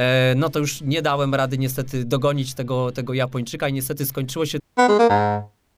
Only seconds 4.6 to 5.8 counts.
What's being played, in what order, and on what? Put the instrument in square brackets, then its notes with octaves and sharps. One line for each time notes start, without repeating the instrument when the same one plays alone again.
[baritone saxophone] B3
G#3
A#3
G#2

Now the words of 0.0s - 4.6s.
no to już nie dałem rady niestety dogonić tego, tego Japończyka i niestety skończyło się